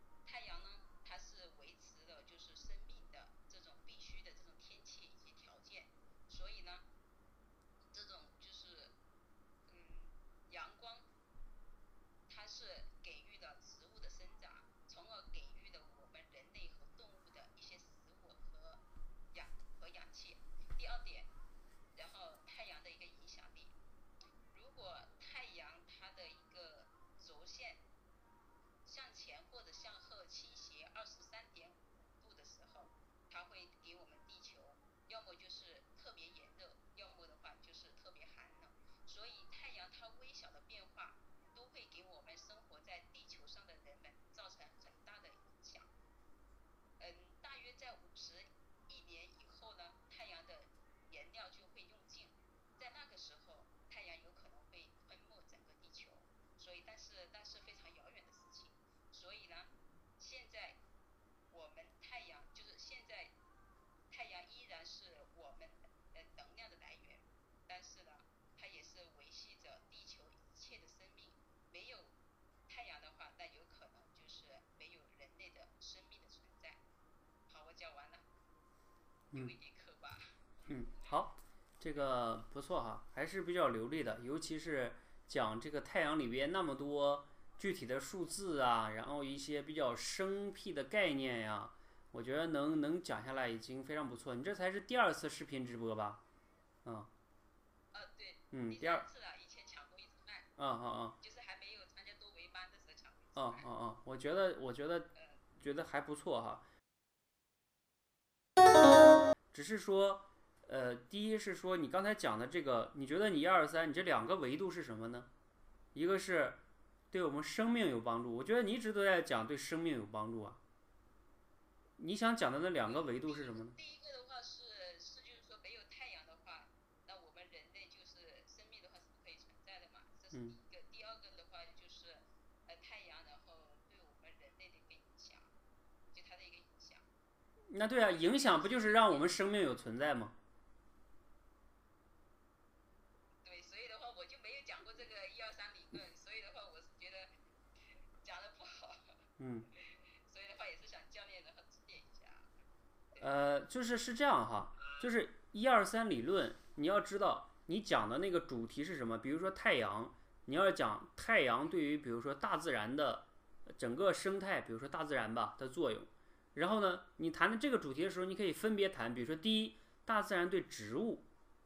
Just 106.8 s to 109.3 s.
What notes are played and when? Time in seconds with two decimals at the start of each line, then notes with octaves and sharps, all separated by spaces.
108.57 F#4
108.66 A4
108.75 D#4
108.83 C#4
108.92 D#4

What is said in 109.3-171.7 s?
只是说。呃，第一是说你刚才讲的这个，你觉得你一二三，你这两个维度是什么呢？一个是对我们生命有帮助，我觉得你一直都在讲对生命有帮助啊。你想讲的那两个维度是什么呢？第一个的话是是就是说没有太阳的话，那我们人类就是生命的话是不可以存在的嘛，这是第一个。第二个的话就是呃太阳，然后对我们人类的一个影响，就它的一个影响。那对啊，影响不就是让我们生命有存在吗？对，所以的话我就没有讲过这个一二三理论，所以的话我是觉得讲的不好，嗯。所以的话也是想教练然后指点一下。呃，就是是这样哈，就是一二三理论，你要知道你讲的那个主题是什么。比如说太阳，你要讲太阳对于比如说大自然的整个生态，比如说大自然吧的作用。然后呢，你谈的这个主题的时候，你可以分别谈，比如说第一，大自然对植物